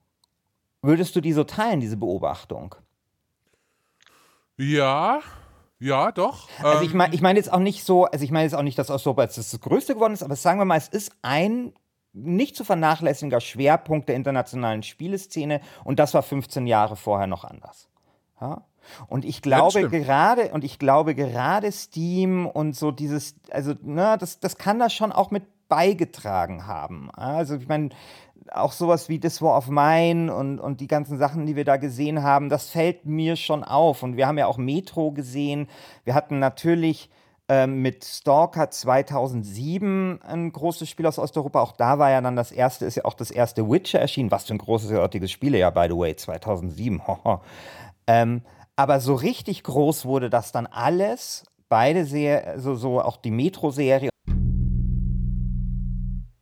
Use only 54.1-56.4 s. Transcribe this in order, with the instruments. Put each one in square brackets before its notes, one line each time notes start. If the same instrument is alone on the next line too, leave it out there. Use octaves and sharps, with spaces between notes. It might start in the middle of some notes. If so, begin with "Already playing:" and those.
[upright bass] D#1 B1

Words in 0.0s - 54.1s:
Würdest du die so teilen, diese Beobachtung? Ja, ja, doch. Also ich meine ich mein jetzt auch nicht so, also ich meine jetzt auch nicht, dass Osteuropa jetzt das Größte geworden ist, aber sagen wir mal, es ist ein nicht zu vernachlässigender Schwerpunkt der internationalen Spieleszene und das war 15 Jahre vorher noch anders. Ja? Und ich glaube gerade, und ich glaube gerade Steam und so dieses, also, ne, das, das kann da schon auch mit beigetragen haben. Also, ich meine, auch sowas wie This War of Mine und, und die ganzen Sachen, die wir da gesehen haben, das fällt mir schon auf. Und wir haben ja auch Metro gesehen. Wir hatten natürlich ähm, mit Stalker 2007 ein großes Spiel aus Osteuropa. Auch da war ja dann das erste, ist ja auch das erste Witcher erschienen. Was für ein großes, Spiel, ja, by the way, 2007. ähm, aber so richtig groß wurde das dann alles, beide sehr, also so auch die Metro-Serie